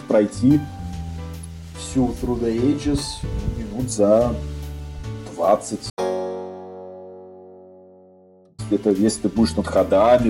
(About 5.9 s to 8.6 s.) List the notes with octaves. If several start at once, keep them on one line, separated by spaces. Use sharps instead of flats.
F#2 A#3 A#4 C5 C#5 G#5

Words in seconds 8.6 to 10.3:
Это если ты будешь над ходами